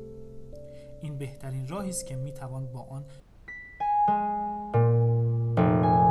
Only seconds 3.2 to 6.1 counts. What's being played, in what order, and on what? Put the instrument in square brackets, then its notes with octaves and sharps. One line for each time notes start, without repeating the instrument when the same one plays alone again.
[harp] B6
G#5
G#3
A#2
F1
G#5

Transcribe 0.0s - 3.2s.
این بهترین راهی است که می توان با آن